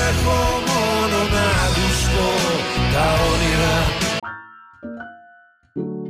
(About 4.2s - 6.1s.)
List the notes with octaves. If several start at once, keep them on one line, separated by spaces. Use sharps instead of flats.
A#5 C#6 E6 F6 G6 A6
A#3 D5
F5 F#6
D3 F#3 A3 F#4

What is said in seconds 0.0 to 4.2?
έχω μόνο να τους πω. Τα όνειρα